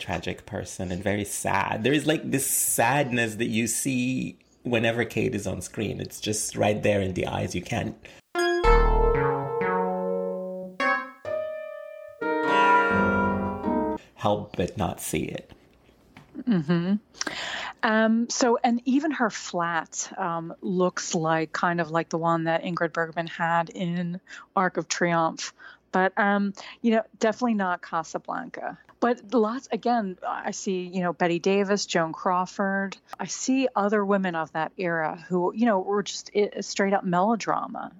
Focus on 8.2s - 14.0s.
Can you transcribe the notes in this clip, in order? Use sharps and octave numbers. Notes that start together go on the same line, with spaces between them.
F4 G#6
D#1 A4 A#4 C6
C#3
F#3
C4 C#5
D5 D#5
D#4 A4 A#4
C#3 G3
G1 F2
C#2 A3 D#4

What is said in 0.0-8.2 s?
tragic person and very sad. There is like this sadness that you see whenever Cate is on screen. It's just right there in the eyes. You can't